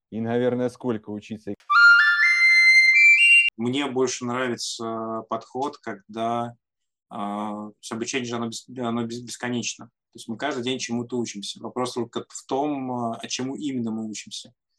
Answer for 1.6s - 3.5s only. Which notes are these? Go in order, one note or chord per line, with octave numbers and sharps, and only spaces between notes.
D6
F6
A6
C7
D7
F7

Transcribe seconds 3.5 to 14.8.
Мне больше нравится подход, когда э, обучение же оно, оно бесконечно. То есть мы каждый день чему-то учимся. Вопрос только в том, а, а чему именно мы учимся